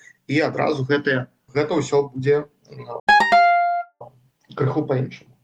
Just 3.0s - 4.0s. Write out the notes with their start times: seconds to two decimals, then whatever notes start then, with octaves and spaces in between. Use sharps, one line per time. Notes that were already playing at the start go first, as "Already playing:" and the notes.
3.09 G#5
3.20 A#5
3.32 F5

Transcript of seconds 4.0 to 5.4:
крыху па-іншаму.